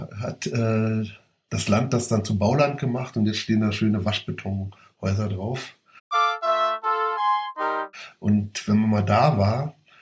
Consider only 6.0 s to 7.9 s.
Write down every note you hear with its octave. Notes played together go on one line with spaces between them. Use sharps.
A4 F5 D6
A3 F4 E5
F4 A4
G#5 C6
G3 D#4 G4 A#4 C6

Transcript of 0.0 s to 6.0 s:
hat äh, das Land das dann zu Bauland gemacht und jetzt stehen da schöne Waschbetonhäuser drauf.